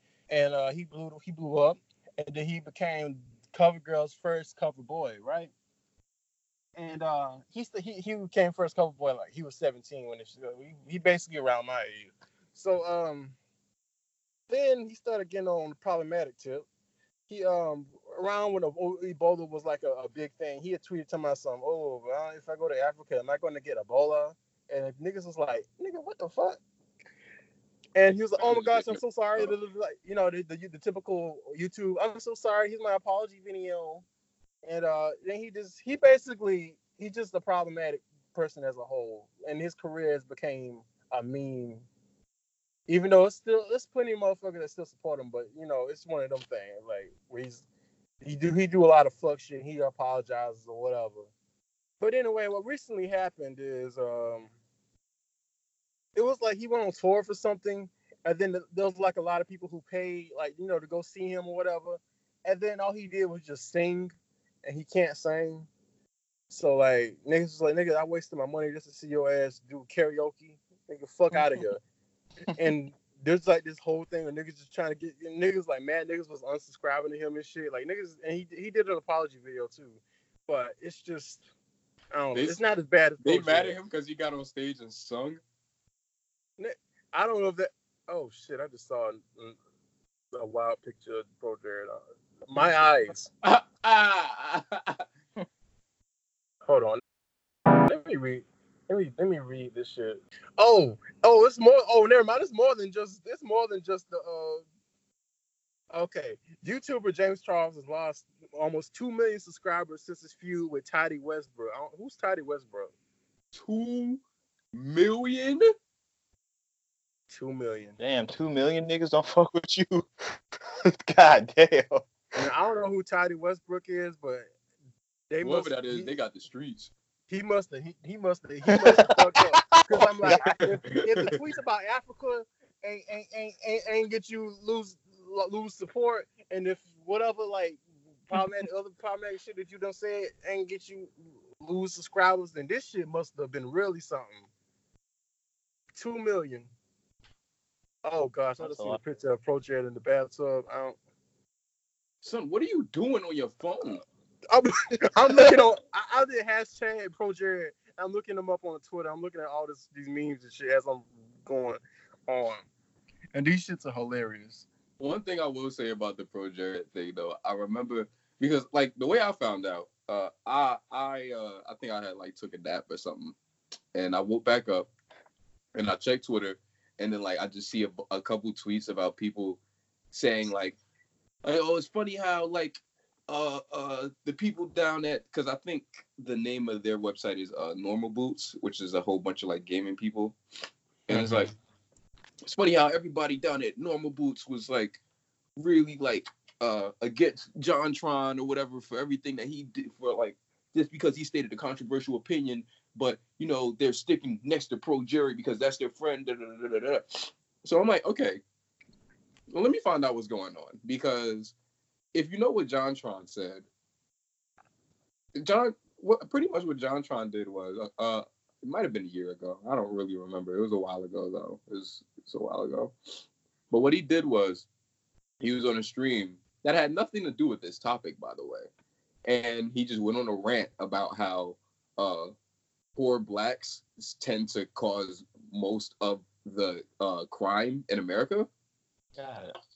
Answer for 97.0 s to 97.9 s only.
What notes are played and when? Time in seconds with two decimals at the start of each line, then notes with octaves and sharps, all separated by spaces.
97.66 C#3 E3 G3 B3 E4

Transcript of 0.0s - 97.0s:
and uh he blew he blew up, and then he became CoverGirl's first cover boy, right? And uh he's the, he he became first cover boy like he was 17 when it he, he basically around my age. So um then he started getting on the problematic tip. He um around when Ebola was like a, a big thing, he had tweeted to my son, "Oh, well, if I go to Africa, am I going to get Ebola?" And niggas was like, "Nigga, what the fuck?" And he was like, "Oh my gosh, I'm so sorry." Like you know the, the the typical YouTube. I'm so sorry. Here's my apology video. And uh, then he just he basically he's just a problematic person as a whole, and his career has became a meme. Even though it's still there's plenty of motherfuckers that still support him, but you know it's one of them things like where he's he do he do a lot of fuck shit. He apologizes or whatever. But anyway, what recently happened is um it was like he went on tour for something, and then there was like a lot of people who paid like you know to go see him or whatever, and then all he did was just sing, and he can't sing. So like niggas was like nigga, I wasted my money just to see your ass do karaoke. Nigga, fuck out of here. and there's like this whole thing of niggas just trying to get niggas like mad niggas was unsubscribing to him and shit. Like niggas and he he did an apology video too. But it's just I don't know. It's not as bad as They mad at him because he got on stage and sung. I don't know if that. Oh shit! I just saw a, a wild picture of Pro Jared. Uh, My eyes. Hold on.